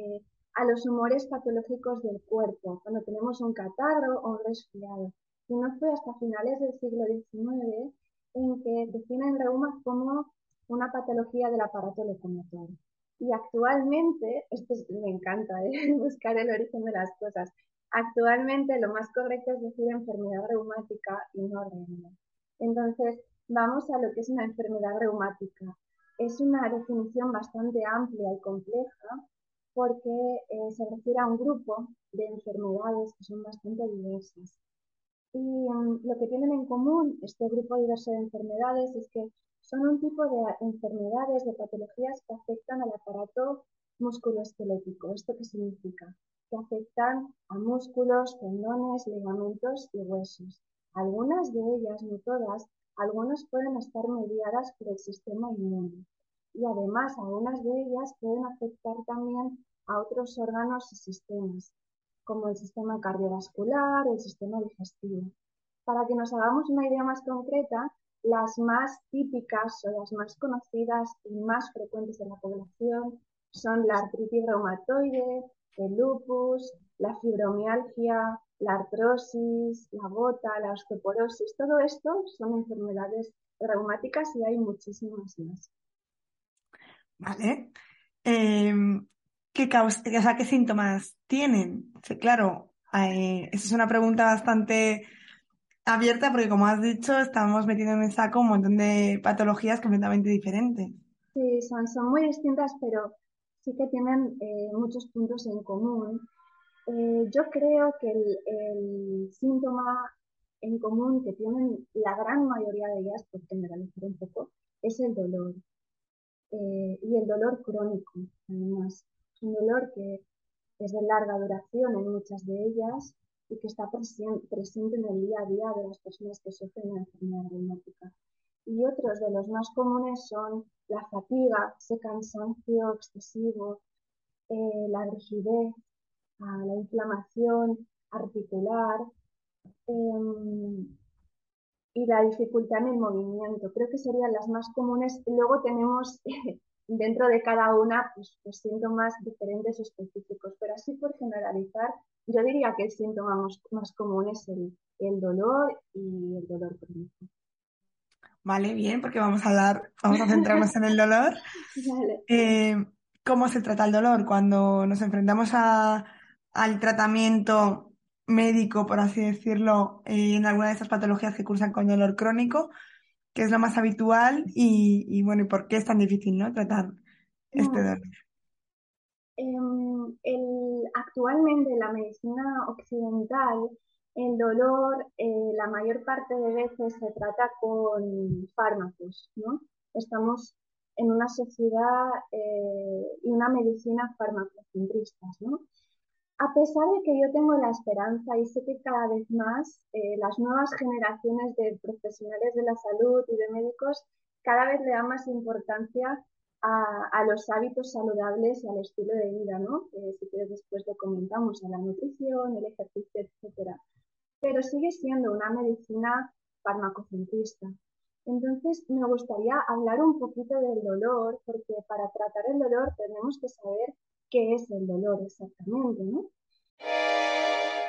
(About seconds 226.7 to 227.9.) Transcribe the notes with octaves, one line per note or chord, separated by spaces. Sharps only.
D#4 G#4 B4 D5 F5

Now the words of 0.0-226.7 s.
a los humores patológicos del cuerpo, cuando tenemos un catarro o un resfriado. Y no fue hasta finales del siglo XIX en que definen reumas como una patología del aparato locomotor. Y actualmente, esto me encanta, ¿eh? buscar el origen de las cosas, actualmente lo más correcto es decir enfermedad reumática y no reuma. Entonces, vamos a lo que es una enfermedad reumática. Es una definición bastante amplia y compleja porque eh, se refiere a un grupo de enfermedades que son bastante diversas. Y mm, lo que tienen en común este grupo diverso de enfermedades es que son un tipo de enfermedades, de patologías que afectan al aparato musculoesquelético. ¿Esto qué significa? Que afectan a músculos, tendones, ligamentos y huesos. Algunas de ellas, no todas, algunas pueden estar mediadas por el sistema inmune. Y además, algunas de ellas pueden afectar también a otros órganos y sistemas, como el sistema cardiovascular el sistema digestivo. Para que nos hagamos una idea más concreta, las más típicas o las más conocidas y más frecuentes en la población son la artritis reumatoide, el lupus, la fibromialgia, la artrosis, la gota, la osteoporosis. Todo esto son enfermedades reumáticas y hay muchísimas más. Vale. Em, ¿Qué, causa, o sea, ¿Qué síntomas tienen? claro, eh, esa es una pregunta bastante abierta porque, como has dicho, estamos metiendo en el saco un montón de patologías completamente diferentes. Sí, son, son muy distintas, pero sí que tienen eh, muchos puntos en común. Eh, yo creo que el, síntoma en común que tienen la gran mayoría de ellas, por generalizar un poco, es el dolor. y el dolor crónico, además un dolor que es de larga duración en muchas de ellas y que está presente en el día a día de las personas que sufren una enfermedad reumática. Y otros de los más comunes son la fatiga, ese cansancio excesivo, eh, la rigidez, la inflamación articular em, y la dificultad en el movimiento. Creo que serían las más comunes. Luego tenemos dentro de cada una pues, síntomas diferentes específicos, pero así por generalizar, yo diría que el síntoma más, común es el, dolor y el dolor crónico. Vale, bien, porque vamos a hablar, vamos a centrarnos en el dolor. Eh, ¿Cómo se trata el dolor? Cuando nos enfrentamos al tratamiento médico, por así decirlo, eh, en alguna de esas patologías que cursan con dolor crónico, ¿qué es lo más habitual y, bueno, ¿y por qué es tan difícil, ¿no? tratar este dolor? Em, actualmente la medicina occidental, el dolor eh, la mayor parte de veces se trata con fármacos, ¿no? Estamos en una sociedad eh, y una medicina farmacocentristas, ¿no? A pesar de que yo tengo la esperanza y sé que cada vez más eh, las nuevas generaciones de profesionales de la salud y de médicos cada vez le dan más importancia a, los hábitos saludables y al estilo de vida, ¿no? si quieres después lo comentamos, a la nutrición, el ejercicio, etcétera. Pero sigue siendo una medicina farmacocentrista. Entonces, me gustaría hablar un poquito del dolor, porque para tratar el dolor tenemos que saber qué es el dolor exactamente, ¿no?